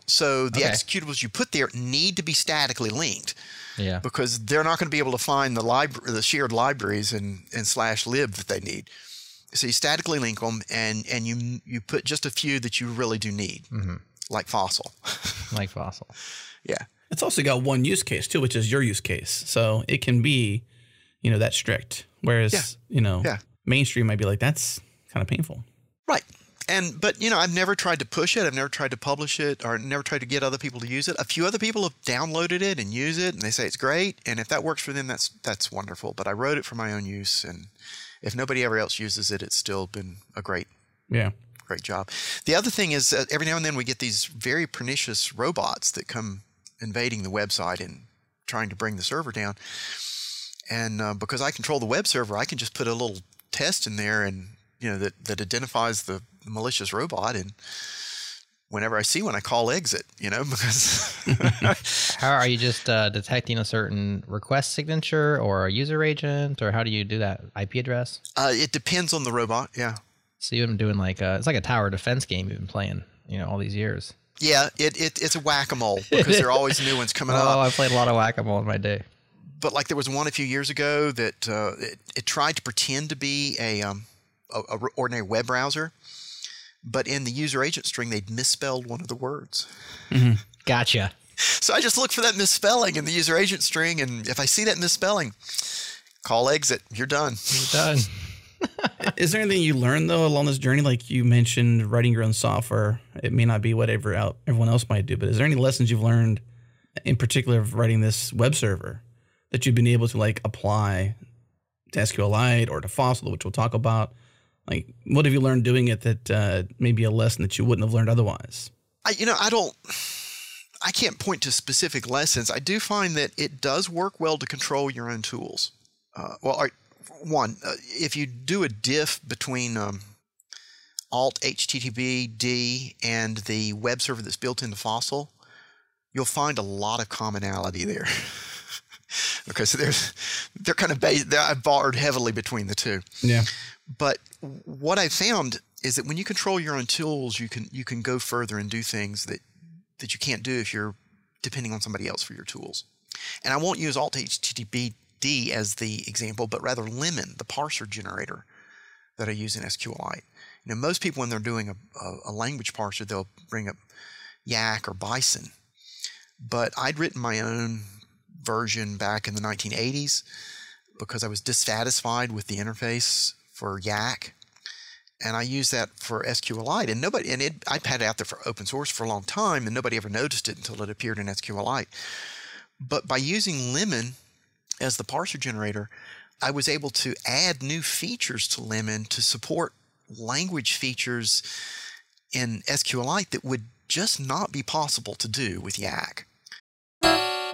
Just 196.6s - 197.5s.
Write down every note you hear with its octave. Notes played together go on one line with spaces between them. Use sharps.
D4 E4 F#4 C#5 F5
F6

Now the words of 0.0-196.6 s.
So the okay. executables you put there need to be statically linked. Yeah. Because they're not going to be able to find the library, the shared libraries and and slash lib that they need. So you statically link them, and and you you put just a few that you really do need, mm-hmm. like fossil. like fossil. Yeah. It's also got one use case too, which is your use case. So it can be, you know, that strict. Whereas, yeah. you know, yeah. mainstream might be like, that's kind of painful. Right. And but you know, I've never tried to push it. I've never tried to publish it, or never tried to get other people to use it. A few other people have downloaded it and use it, and they say it's great. And if that works for them, that's that's wonderful. But I wrote it for my own use, and if nobody ever else uses it, it's still been a great yeah great job. The other thing is uh, every now and then we get these very pernicious robots that come invading the website and trying to bring the server down. And uh, because I control the web server, I can just put a little test in there and you know that that identifies the malicious robot and whenever I see one, I call exit, you know, because. how are you just uh, detecting a certain request signature or a user agent, or how do you do that? IP address? Uh, it depends on the robot, yeah. So you've been doing like a, it's like a tower defense game you've been playing, you know, all these years. Yeah, it, it it's a whack a mole because there are always new ones coming oh, up. Oh, I played a lot of whack a mole in my day. But like there was one a few years ago that uh, it, it, tried to pretend to be a, um, a, a ordinary web browser but in the user agent string, they'd misspelled one of the words. Mm-hmm. Gotcha. So I just look for that misspelling in the user agent string, and if I see that misspelling, call exit. You're done. You're done. Is there anything you learned though along this journey? Like you mentioned, writing your own software. It may not be whatever everyone else might do, but is there any lessons you've learned, in particular, of writing this web server, that you've been able to like apply to SQLite or to Fossil, which we'll talk about? Like, what have you learned doing it that uh, maybe a lesson that you wouldn't have learned otherwise? I, you know, I don't. I can't point to specific lessons. I do find that it does work well to control your own tools. Uh, well, one, uh, if you do a diff between um, Althttpd and the web server that's built into Fossil, you'll find a lot of commonality there. okay, so there's they're kind of based. They're, I've borrowed heavily between the two. Yeah. But what I found is that when you control your own tools, you can you can go further and do things that that you can't do if you're depending on somebody else for your tools. And I won't use Althttpd as the example, but rather Lemon, the parser generator that I use in SQLite. You know, most people when they're doing a, a, a language parser, they'll bring up Yacc or Bison. But I'd written my own version back in the 1980s because I was dissatisfied with the interface for Yacc, and I use that for SQLite. And nobody, and it, I had it out there for open source for a long time, and nobody ever noticed it until it appeared in SQLite. But by using Lemon as the parser generator, I was able to add new features to Lemon to support language features in SQLite that would just not be possible to do with Yacc.